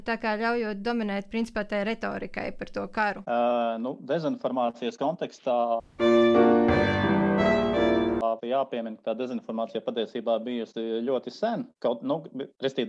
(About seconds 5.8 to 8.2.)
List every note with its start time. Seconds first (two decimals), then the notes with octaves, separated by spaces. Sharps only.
6.00 A#2 D5
6.34 A#3 D4 F#4
6.68 G1 D5
7.03 G2 E3
7.38 A#1 E5
7.73 A#2 A#3 E4 D5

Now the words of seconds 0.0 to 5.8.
tā kā ļaujot dominēt principā tai retorikai par to karu? Uh, nu, dezinformācijas kontekstā